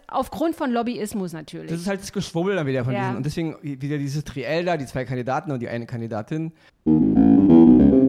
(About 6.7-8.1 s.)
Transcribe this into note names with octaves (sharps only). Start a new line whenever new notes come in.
D#2
G#1
A1
G2
E2
B1
C#2
C3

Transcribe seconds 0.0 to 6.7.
Aufgrund von Lobbyismus natürlich. Das ist halt das Geschwubbel dann wieder von ja. diesen. Und deswegen wieder dieses Triell da, die zwei Kandidaten und die eine Kandidatin.